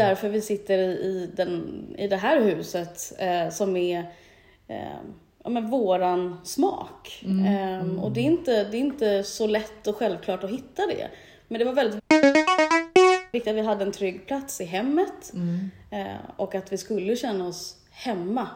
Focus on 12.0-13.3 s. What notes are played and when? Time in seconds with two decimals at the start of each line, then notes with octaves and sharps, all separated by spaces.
12.11 D#4
12.23 C#4
12.35 D#4
12.47 F#4
12.58 D#4
12.71 E4
12.96 F#4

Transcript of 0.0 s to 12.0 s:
därför vi sitter i, den, i det här huset eh, som är eh, ja, men våran smak. Mm. Eh, och det är, inte, det är inte så lätt och självklart att hitta det. Men det var väldigt